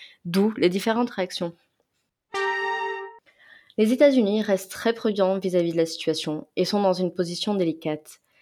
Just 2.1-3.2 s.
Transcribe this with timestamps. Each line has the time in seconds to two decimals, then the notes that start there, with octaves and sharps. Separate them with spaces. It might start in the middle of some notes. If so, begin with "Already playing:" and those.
2.34 G4 A4 A#5